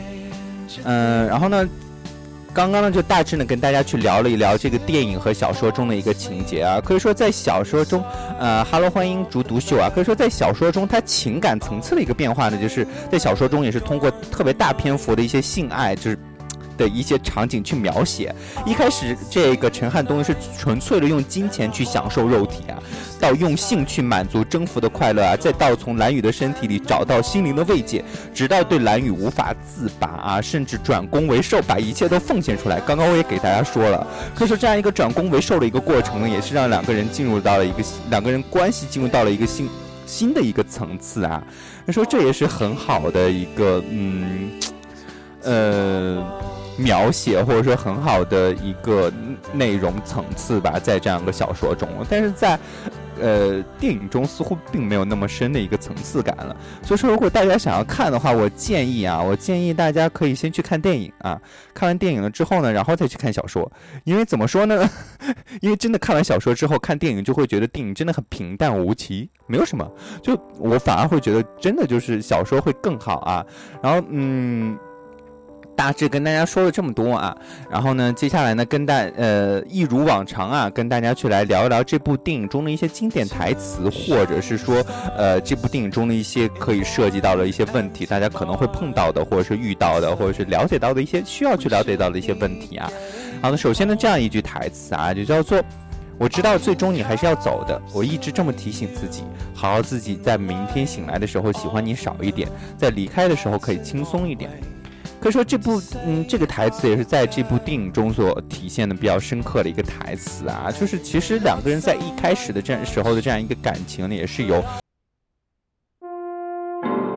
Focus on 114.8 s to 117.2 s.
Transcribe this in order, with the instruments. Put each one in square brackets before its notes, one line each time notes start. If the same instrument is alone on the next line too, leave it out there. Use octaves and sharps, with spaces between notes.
[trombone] F4
[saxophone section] D#2 F3 G3 [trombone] B2 [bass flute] A3 [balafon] B3 D4 C6